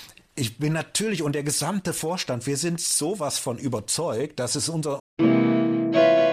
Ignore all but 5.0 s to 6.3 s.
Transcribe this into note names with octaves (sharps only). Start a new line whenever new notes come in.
C3 E3 G#3 A#3
F4 B4 C#5 E5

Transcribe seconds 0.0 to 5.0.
ich bin natürlich und der gesamte Vorstand, wir sind sowas von überzeugt, dass es unser